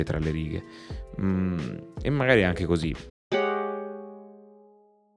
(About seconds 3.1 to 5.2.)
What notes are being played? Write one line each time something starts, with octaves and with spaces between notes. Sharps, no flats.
G#3 G4 C#5 F#5